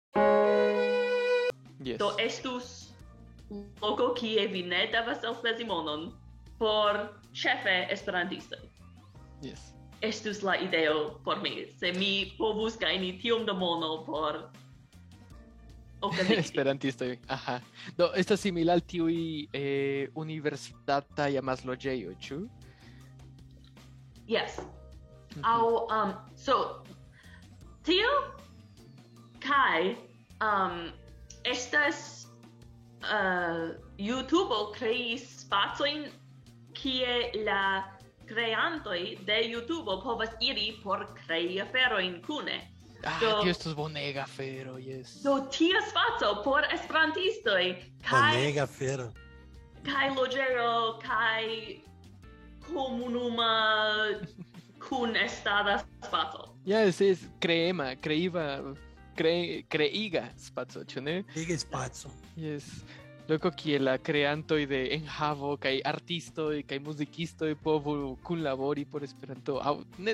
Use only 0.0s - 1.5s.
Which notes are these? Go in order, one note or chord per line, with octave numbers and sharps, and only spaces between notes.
G#3 C#5
B4
B4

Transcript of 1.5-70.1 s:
Yes. Do estus loko kie vi ne devas elspezi monon por ĉefe esperantistoj. Yes estus la ideo por mi, se mi povus gaini tiom da mono por Okay. Esperantisto. Aha. Do estas simila al tiui eh universitata amas loĝejo, ĉu? Yes. Mm -hmm. Au um so tio kai um estas uh YouTube creis spacojn kie la creantoi de YouTube povas iri por crei aferoin cune. Ah, do, tio estus bonega fero, yes. Do tia spazio por esperantistoi. Kai, bonega fero. Kai logero, kai comunuma cun estada spazio. Yes, es creema, creiva, cre, creiga spazio, cune? Creiga spazio. Yes. Doko kiela kreantoj de enhavo kaj artistoj kaj muzikistoj povu kunlabori por Esperanto aŭ ne,